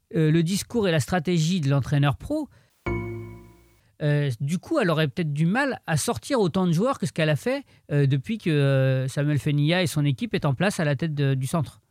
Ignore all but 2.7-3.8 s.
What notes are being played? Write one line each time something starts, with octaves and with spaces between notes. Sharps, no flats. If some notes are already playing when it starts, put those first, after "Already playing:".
A#1 A2 A#3 F4 B5 C#7